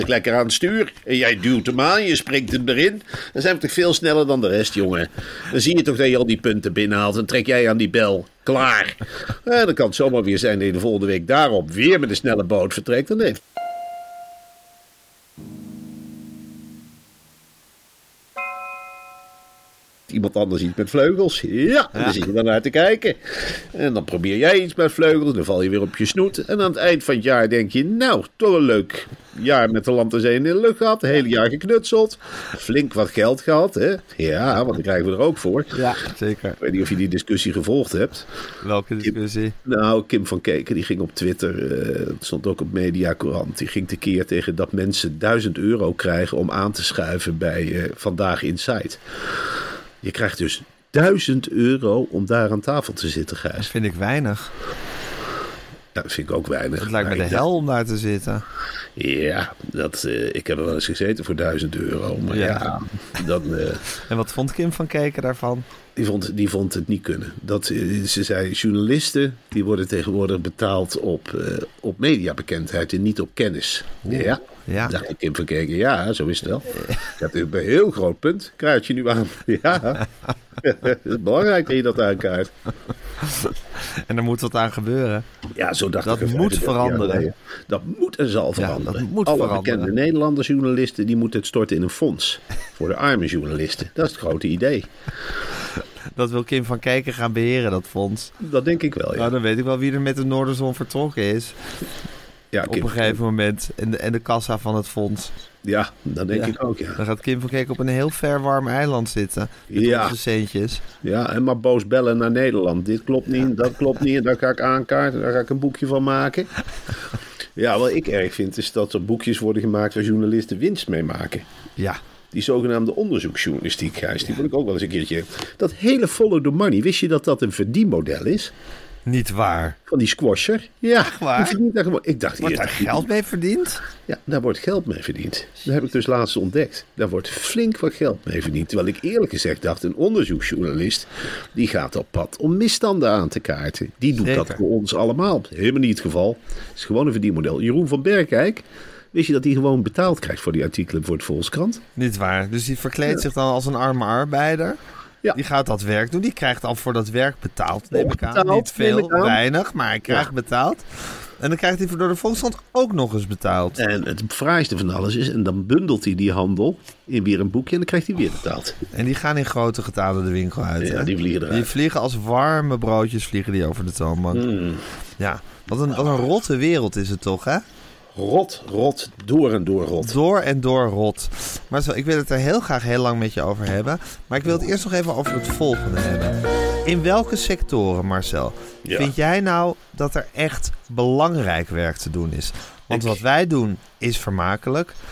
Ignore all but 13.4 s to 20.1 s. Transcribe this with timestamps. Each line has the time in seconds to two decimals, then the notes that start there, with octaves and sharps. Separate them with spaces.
13.57 F5
15.38 D#2 G#2 B2
18.36 C#5 F#5 C6 E6 C7 D#7